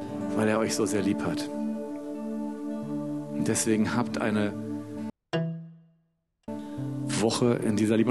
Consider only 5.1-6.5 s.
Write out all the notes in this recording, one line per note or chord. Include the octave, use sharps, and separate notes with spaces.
E3